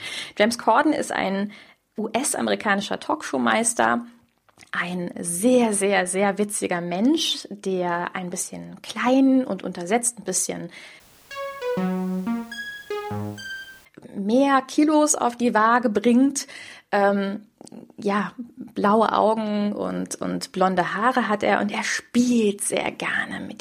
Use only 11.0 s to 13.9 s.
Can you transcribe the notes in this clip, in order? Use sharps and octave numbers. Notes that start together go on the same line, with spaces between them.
C#5
B4
F#3
A#3
G#6
G#4
G#2
G6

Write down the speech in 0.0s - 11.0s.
James Corden ist ein US-amerikanischer Talkshow-Meister, ein sehr, sehr, sehr witziger Mensch, der ein bisschen klein und untersetzt, ein bisschen